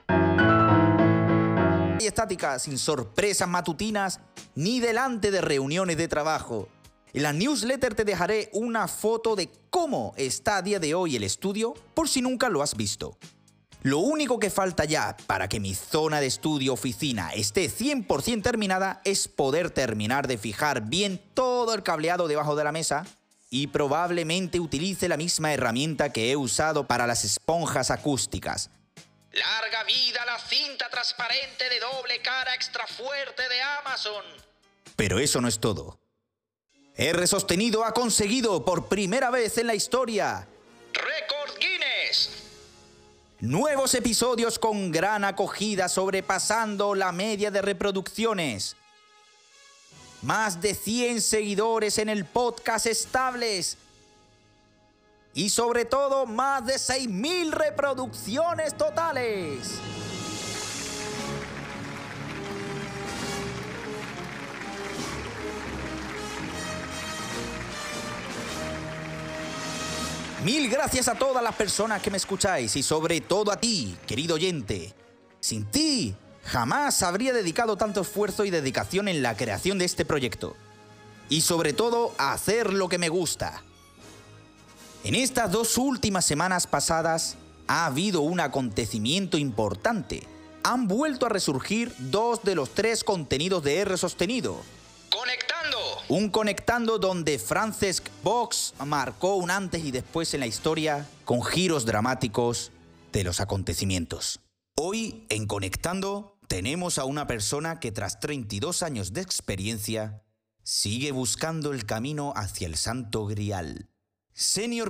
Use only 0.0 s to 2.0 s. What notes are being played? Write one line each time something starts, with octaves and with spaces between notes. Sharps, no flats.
F#2 E3
A2 E3 F#6
E6
E6
G#2 E3
A2 E3
A2 E3
F#2 E3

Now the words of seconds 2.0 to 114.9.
y estática, sin sorpresas matutinas ni delante de reuniones de trabajo. En la newsletter te dejaré una foto de cómo está a día de hoy el estudio por si nunca lo has visto. Lo único que falta ya para que mi zona de estudio oficina esté 100% terminada es poder terminar de fijar bien todo el cableado debajo de la mesa y probablemente utilice la misma herramienta que he usado para las esponjas acústicas. Larga vida la cinta transparente de doble cara extra fuerte de Amazon. Pero eso no es todo. R Sostenido ha conseguido por primera vez en la historia Record Guinness. nuevos episodios con gran acogida sobrepasando la media de reproducciones. Más de 100 seguidores en el podcast estables. Y sobre todo más de 6.000 reproducciones totales. Mil gracias a todas las personas que me escucháis y sobre todo a ti, querido oyente. Sin ti, jamás habría dedicado tanto esfuerzo y dedicación en la creación de este proyecto. Y sobre todo a hacer lo que me gusta. En estas dos últimas semanas pasadas ha habido un acontecimiento importante. Han vuelto a resurgir dos de los tres contenidos de R sostenido. Conectando. Un conectando donde Francesc Box marcó un antes y después en la historia con giros dramáticos de los acontecimientos. Hoy en Conectando tenemos a una persona que tras 32 años de experiencia sigue buscando el camino hacia el santo grial. Senior